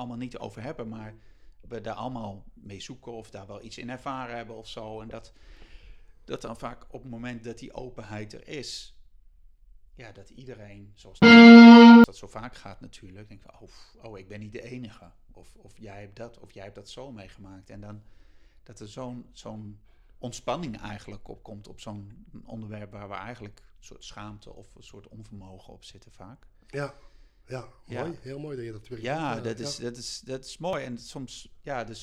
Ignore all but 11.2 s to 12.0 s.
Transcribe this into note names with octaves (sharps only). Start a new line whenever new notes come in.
A#3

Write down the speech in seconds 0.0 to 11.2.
allemaal niet over hebben, maar we daar allemaal mee zoeken of daar wel iets in ervaren hebben of zo. En dat, dat dan vaak op het moment dat die openheid er is, ja, dat iedereen, zoals